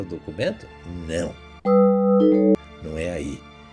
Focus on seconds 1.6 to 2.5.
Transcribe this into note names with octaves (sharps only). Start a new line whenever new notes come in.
G3 B4 D#6 E6
D#4 A4 B4
G3 D#4 A4 C#5